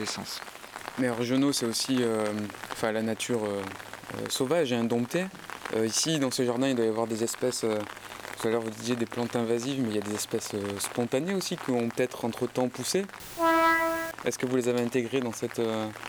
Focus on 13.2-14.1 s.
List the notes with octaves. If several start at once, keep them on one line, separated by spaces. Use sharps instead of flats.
E4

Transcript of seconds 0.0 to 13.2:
essences. Mais Argenot, c'est aussi enfin, la nature sauvage et indomptée. Ici, dans ce jardin, il doit y avoir des espèces. Tout à l'heure, vous disiez des plantes invasives, mais il y a des espèces euh, spontanées aussi qui ont peut-être entre-temps poussé.